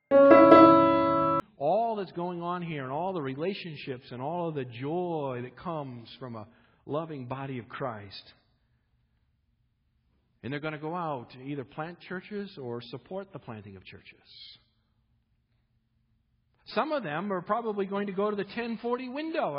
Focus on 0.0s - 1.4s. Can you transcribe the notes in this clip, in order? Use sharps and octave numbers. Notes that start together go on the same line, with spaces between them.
C#4
E4
E4